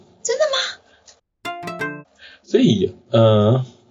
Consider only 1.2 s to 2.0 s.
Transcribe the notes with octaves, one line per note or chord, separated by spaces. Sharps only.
F4 F5
F3 E5
D3 C5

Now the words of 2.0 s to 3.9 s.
所以，呃。